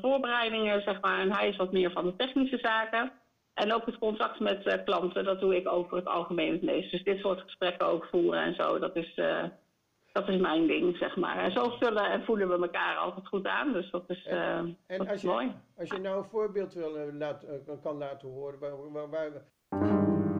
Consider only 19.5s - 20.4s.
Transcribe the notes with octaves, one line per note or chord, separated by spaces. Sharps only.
G2 G3
G#2 G#3
G2 G3
D#3
E3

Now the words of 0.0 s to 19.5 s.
voorbereidingen, zeg maar. En hij is wat meer van de technische zaken. En ook het contact met eh, klanten, dat doe ik over het algemeen het meest. Dus dit soort gesprekken ook voeren en zo, dat is, dat is mijn ding, zeg maar. En zo vullen en voelen we elkaar altijd goed aan. Dus dat is, eh, En dat als is je, mooi. als je nou een voorbeeld wil, laat, kan laten horen, waar, waar, waar,